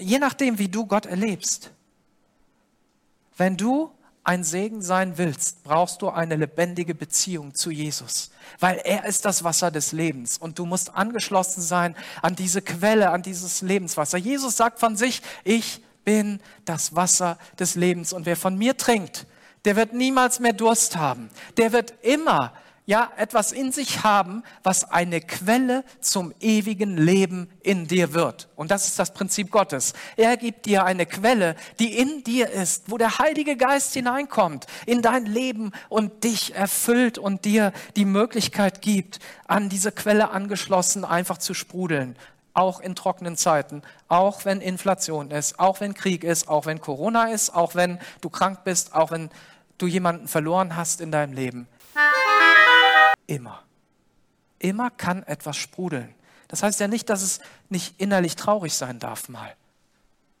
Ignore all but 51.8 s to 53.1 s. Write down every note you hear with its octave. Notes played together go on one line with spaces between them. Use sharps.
D4
C5
G#4
E4
D#5
B4
G5
D#5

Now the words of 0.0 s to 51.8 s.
je nachdem, wie du Gott erlebst. Wenn du ein Segen sein willst, brauchst du eine lebendige Beziehung zu Jesus, weil er ist das Wasser des Lebens und du musst angeschlossen sein an diese Quelle, an dieses Lebenswasser. Jesus sagt von sich, ich bin das Wasser des Lebens und wer von mir trinkt, der wird niemals mehr Durst haben. Der wird immer ja etwas in sich haben, was eine Quelle zum ewigen Leben in dir wird. Und das ist das Prinzip Gottes. Er gibt dir eine Quelle, die in dir ist, wo der Heilige Geist hineinkommt in dein Leben und dich erfüllt und dir die Möglichkeit gibt, an diese Quelle angeschlossen einfach zu sprudeln. Auch in trockenen Zeiten, auch wenn Inflation ist, auch wenn Krieg ist, auch wenn Corona ist, auch wenn du krank bist, auch wenn du jemanden verloren hast in deinem Leben.